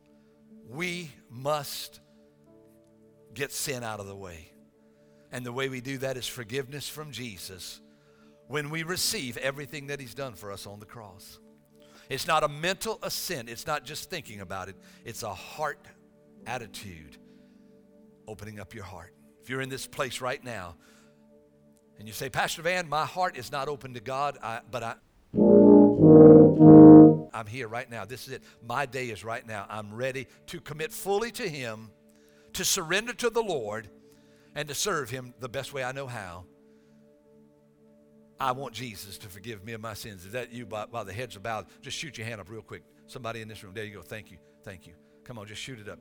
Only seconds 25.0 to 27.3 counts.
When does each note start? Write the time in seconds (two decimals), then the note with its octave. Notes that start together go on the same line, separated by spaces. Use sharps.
25.35 A#1 A#2 G#3 D4
25.97 G#1 G2 D#3 A#3
26.58 G#2 D#3 A#3 D#4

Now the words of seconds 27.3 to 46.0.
I'm here right now. This is it. My day is right now. I'm ready to commit fully to Him, to surrender to the Lord, and to serve Him the best way I know how. I want Jesus to forgive me of my sins. Is that you by, by the heads of bowed? Just shoot your hand up real quick. Somebody in this room, there you go. Thank you. Thank you. Come on, just shoot it up.